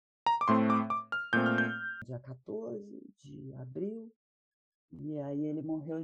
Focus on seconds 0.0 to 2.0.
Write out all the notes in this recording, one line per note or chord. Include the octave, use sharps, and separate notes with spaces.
A#5
D6
A2 A3 C4 C6
D6
D6
F6
A#2 A3 C4 G6
F6
G6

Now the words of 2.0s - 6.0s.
dia 14 de abril, e aí ele morreu